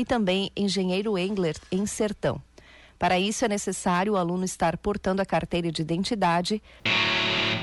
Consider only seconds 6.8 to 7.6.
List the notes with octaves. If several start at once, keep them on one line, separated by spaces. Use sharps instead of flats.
A2 F#3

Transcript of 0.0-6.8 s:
também Engenheiro Engler, em Sertão. Para isso é necessário o aluno estar portando a carteira de identidade,